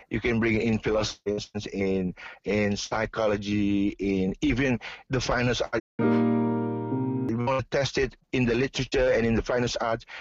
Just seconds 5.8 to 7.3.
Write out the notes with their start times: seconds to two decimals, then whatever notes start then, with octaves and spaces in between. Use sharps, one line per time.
5.99 A#2 G3 A#3 D#4 A#4
6.91 C3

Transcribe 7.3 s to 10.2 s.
You want to test it in the literature and in the finest art